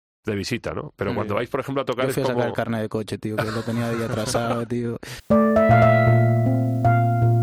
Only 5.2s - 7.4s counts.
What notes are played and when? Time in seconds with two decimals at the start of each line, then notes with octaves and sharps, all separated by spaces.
5.30 A3 D5
5.56 E5
5.69 A#2 F5
5.82 E5
6.07 A#2
6.46 C4
6.85 A#2 F5
7.22 A#2